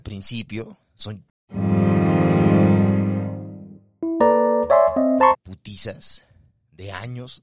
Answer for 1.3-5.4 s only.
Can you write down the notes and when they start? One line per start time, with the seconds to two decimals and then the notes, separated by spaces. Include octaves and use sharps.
1.51 F2 G#2 D#3 G3
4.03 E4
4.20 A#3 A4 B4 D5 A#5
4.70 C#5 D5 E5 G#5 C6
4.96 C4 D#5 E5
5.20 C5 A5 A#5 C6 C#6